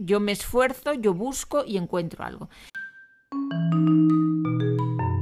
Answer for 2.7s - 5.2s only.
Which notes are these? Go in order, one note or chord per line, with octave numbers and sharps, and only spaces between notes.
G6
C#4
E3
D#4
D#4
D#6
B2
G#4
B5
F#2